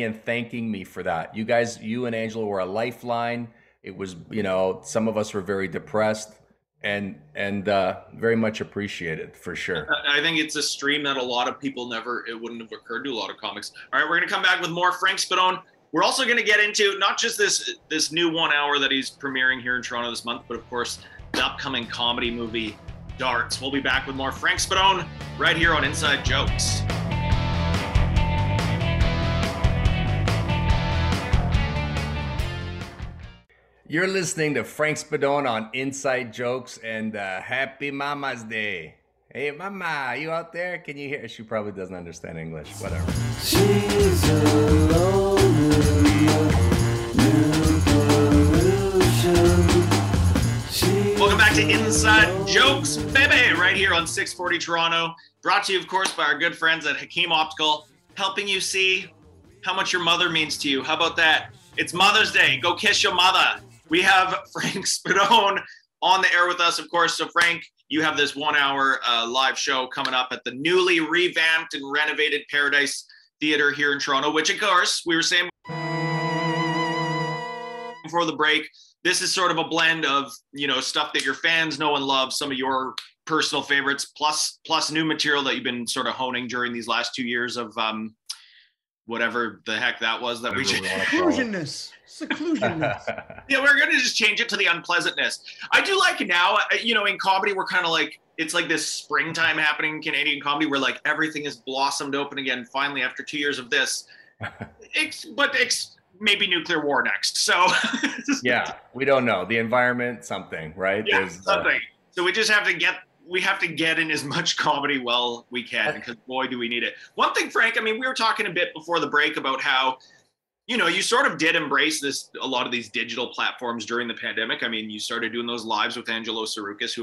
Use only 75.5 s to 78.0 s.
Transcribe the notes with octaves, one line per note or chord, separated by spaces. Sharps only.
D#3 E3 A#3 B4 B5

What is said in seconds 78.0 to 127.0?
before the break, this is sort of a blend of, you know, stuff that your fans know and love, some of your personal favorites, plus plus new material that you've been sort of honing during these last two years of um, whatever the heck that was that we Whatever we wanna call it. Seclusionness. Seclusionness. yeah, we're gonna just change it to the unpleasantness. I do like now, uh, you know, in comedy, we're kind of like it's like this springtime happening in Canadian comedy where like everything has blossomed open again finally after two years of this. Ex- but ex- maybe nuclear war next. So yeah we don't know the environment something right yeah, There's, uh, something. So we just have to get we have to get in as much comedy well we can because boy do we need it. One thing, Frank, I mean, we were talking a bit before the break about how you know you sort of did embrace this a lot of these digital platforms during the pandemic. I mean, you started doing those lives with Angelo Tsarouchas, who